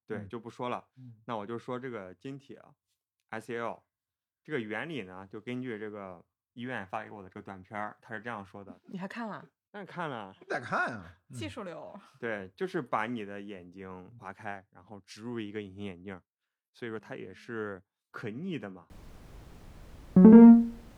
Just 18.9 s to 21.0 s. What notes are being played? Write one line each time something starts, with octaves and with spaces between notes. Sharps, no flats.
F#3
A3
A#3